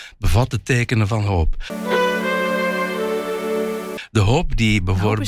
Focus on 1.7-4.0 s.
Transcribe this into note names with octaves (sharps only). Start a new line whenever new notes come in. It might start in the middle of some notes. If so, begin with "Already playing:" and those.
Already playing: F#3 A3 D4
B4
C5
A4